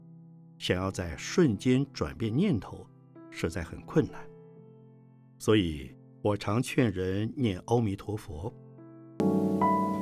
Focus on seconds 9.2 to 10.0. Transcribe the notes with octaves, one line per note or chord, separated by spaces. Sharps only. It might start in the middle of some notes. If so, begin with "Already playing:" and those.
Already playing: G2 D#3 F#3 A3 C#4
B5